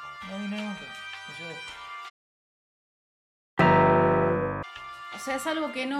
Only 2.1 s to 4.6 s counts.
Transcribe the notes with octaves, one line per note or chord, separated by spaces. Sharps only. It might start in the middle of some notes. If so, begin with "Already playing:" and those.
G1 F3 G4 B4 E5 A#5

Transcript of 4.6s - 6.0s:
O sea, es algo que no.